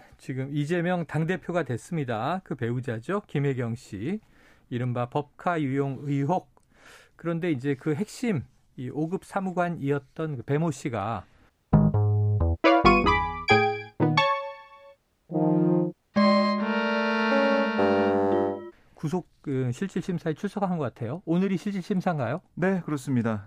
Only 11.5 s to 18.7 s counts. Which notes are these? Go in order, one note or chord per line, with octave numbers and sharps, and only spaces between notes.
A1 D#3 G#3
G#2
E2
E4 B4 C#5 D5 F5
G#1 G3 B3 F4 C#6 D#7
G1 E2 G#4 B5 D6
A2 G#4 G5 G#6 D7
A#2 D#3 B3
C#5 A5 C#6
D#3 F3
G#3 D5 D#5 C6
A3 A#4
C#4
G2
F4